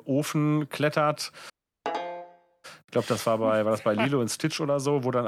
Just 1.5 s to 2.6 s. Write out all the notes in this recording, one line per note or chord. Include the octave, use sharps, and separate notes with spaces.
E3
F3